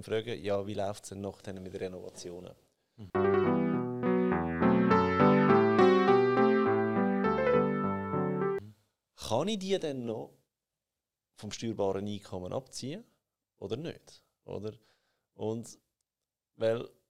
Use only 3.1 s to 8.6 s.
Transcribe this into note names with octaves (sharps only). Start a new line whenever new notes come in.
G2 F#4
G4
F#4
E3 G3 B3
B2
F#3 B3
E2
B2 F#3 A3 C4
F#2 A4
D3 G3 B3
A2 G4
G3 C4 F#4
B2 G4
A3 C4 G4
A2 G4
G3 B3
D2 A4
C5
B4
D3 G3 B3 A4
G2
D3 F#3 C4
G4